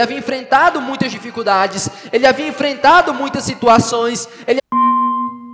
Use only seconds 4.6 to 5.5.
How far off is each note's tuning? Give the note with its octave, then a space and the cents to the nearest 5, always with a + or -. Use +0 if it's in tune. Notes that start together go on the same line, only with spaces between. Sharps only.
B3 -40 C6 +0